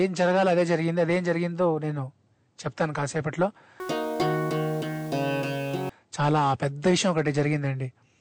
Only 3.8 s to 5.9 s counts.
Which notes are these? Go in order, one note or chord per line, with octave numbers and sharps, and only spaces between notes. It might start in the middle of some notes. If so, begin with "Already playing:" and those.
Already playing: F#4
A#3 D#4
D#3 F#4
D#3
D#3
C#3
C#3
F#3